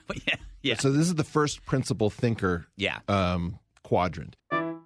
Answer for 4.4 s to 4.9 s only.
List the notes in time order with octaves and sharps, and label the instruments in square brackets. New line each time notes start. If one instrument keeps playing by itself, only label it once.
[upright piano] E3 E4 [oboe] D5